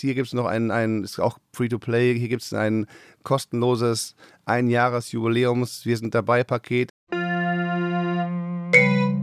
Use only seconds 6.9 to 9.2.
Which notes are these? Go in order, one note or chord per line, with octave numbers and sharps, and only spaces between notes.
F3 F4
C#3 G3 B4 C7 C#7